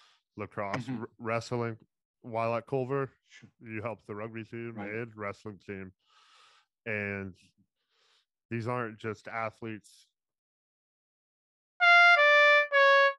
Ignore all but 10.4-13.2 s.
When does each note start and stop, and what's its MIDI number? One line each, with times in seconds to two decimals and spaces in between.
11.82 12.12 77
12.17 12.62 74
12.73 13.07 73